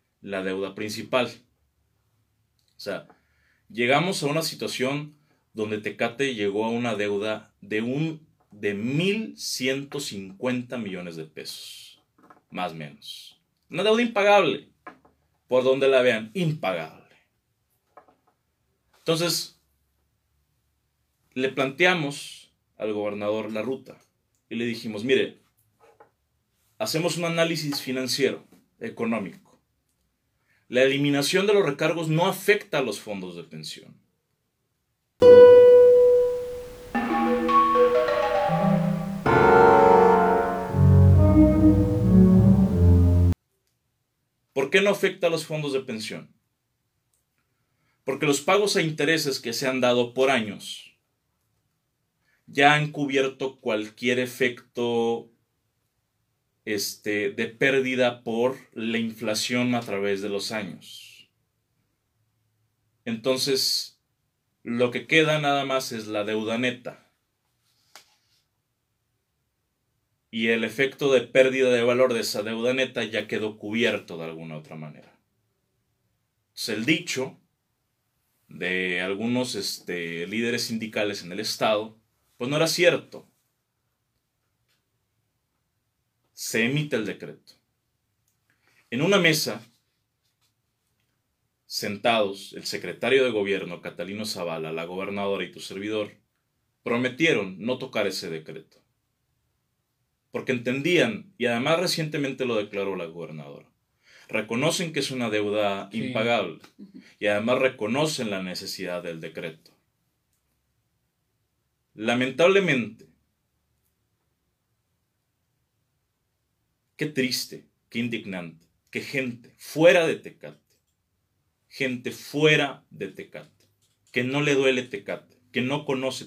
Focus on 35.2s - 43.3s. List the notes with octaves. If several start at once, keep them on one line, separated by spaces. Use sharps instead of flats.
B4
A#3
E4
B4
C#6
B4
D#5
D5
G#5
G5
E3
G3
C#2 F#2 F#3 A#3 F4 A4 A#4
F#2 C#3
C2 D#4
A#1 G2
A2 F#3
C#2 G3
F2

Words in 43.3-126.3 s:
¿Por qué no afecta a los fondos de pensión? Porque los pagos a intereses que se han dado por años ya han cubierto cualquier efecto este, de pérdida por la inflación a través de los años. Entonces, lo que queda nada más es la deuda neta. Y el efecto de pérdida de valor de esa deuda neta ya quedó cubierto de alguna otra manera. Entonces, el dicho de algunos este, líderes sindicales en el Estado, pues no era cierto. Se emite el decreto. En una mesa, sentados, el secretario de gobierno, Catalino Zavala, la gobernadora y tu servidor, prometieron no tocar ese decreto. Porque entendían, y además recientemente lo declaró la gobernadora, reconocen que es una deuda impagable y además reconocen la necesidad del decreto. Lamentablemente, qué triste, qué indignante, que gente fuera de Tecate, gente fuera de Tecate, que no le duele Tecate, que no conoce